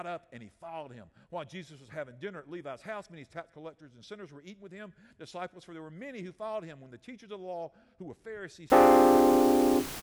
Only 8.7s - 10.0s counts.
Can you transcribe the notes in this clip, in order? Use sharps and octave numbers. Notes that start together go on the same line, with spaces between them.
C4 D4 F4 G4 G#4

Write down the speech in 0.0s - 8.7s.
up and he followed him. While Jesus was having dinner at Levi's house, many tax collectors and sinners were eating with him, disciples, for there were many who followed him. When the teachers of the law, who were Pharisees,